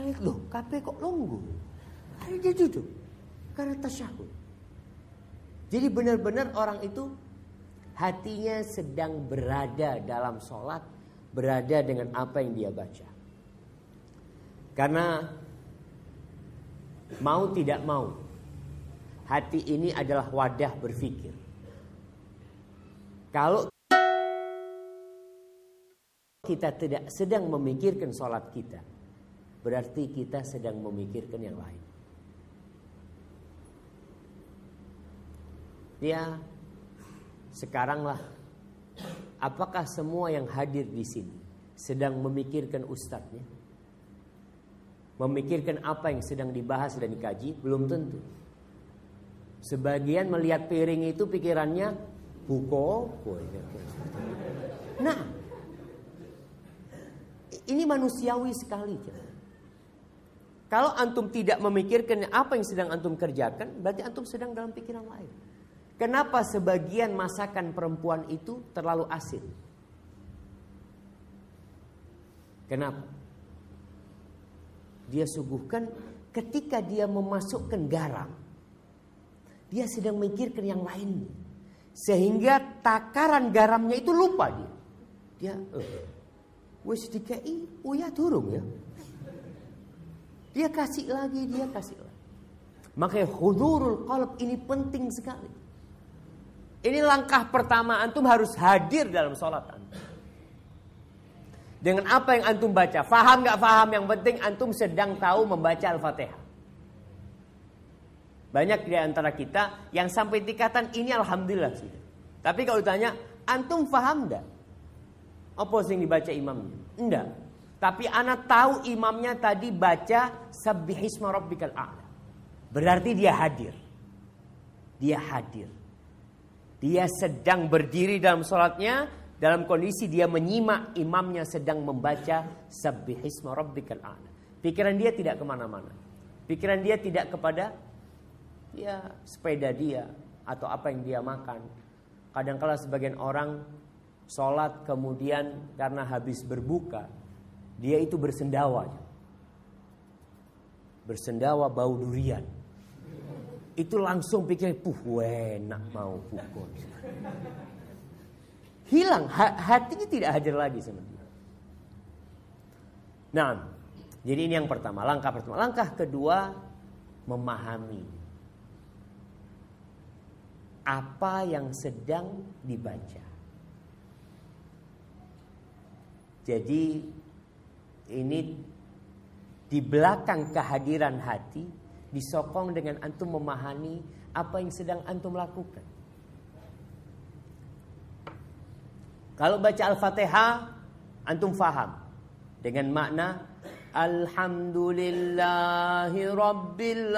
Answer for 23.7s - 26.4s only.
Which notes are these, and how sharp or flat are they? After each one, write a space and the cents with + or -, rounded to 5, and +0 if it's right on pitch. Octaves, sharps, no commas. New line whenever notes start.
F#4 +0 E5 +0